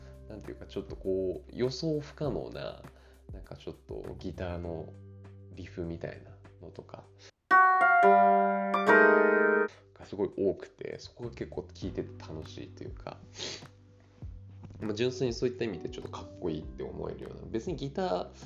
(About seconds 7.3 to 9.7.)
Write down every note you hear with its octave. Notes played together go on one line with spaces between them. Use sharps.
F#4
F5
G3
D6
G#3 A3 D#4 A#4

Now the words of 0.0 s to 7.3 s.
なんていうかちょっとこう予想不可能ななんかちょっとギターのリフみたいなのとか